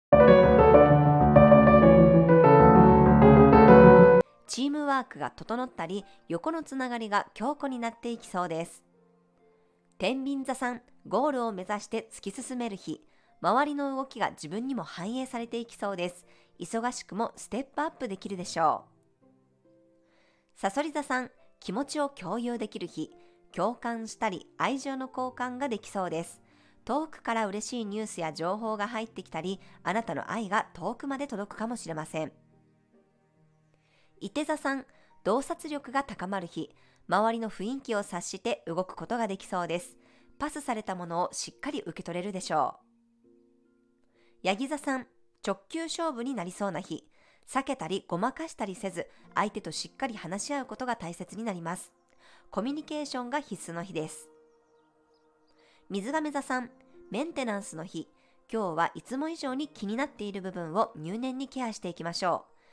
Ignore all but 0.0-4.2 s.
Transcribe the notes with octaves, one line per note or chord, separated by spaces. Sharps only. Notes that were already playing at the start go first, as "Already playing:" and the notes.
D2 D5
B4
F#3 C#5
D2 B4
D2 A4
D3 D5
D3
D3
D2
D2 D5
C#3 D5
D2 D5
E3 C#5
E3
E3
E3 B4
C#3 A4
D2
F#3
D2
D2
C#3 G#4
C#3 G#4
D2 A4
F#3 B4
F#3
F#3